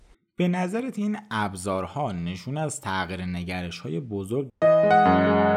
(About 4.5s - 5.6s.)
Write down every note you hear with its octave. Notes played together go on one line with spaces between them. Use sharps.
E3 D#5
G#3
F#5
F#2
G#3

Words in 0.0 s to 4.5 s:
به نظرت این ابزارها نشون از تغییر نگرش های بزرگ